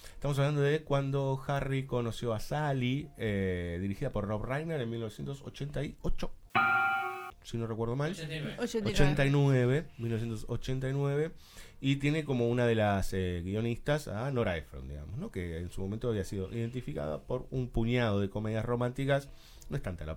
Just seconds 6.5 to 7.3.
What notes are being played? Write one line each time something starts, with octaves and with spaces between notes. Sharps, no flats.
F#4 G5 D#6 F6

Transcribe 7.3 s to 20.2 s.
si no recuerdo mal. 89. 89, 1989. Y tiene como una de las eh, guionistas a Nora Ephron, digamos, ¿no? que en su momento había sido identificada por un puñado de comedias románticas. No es tanta la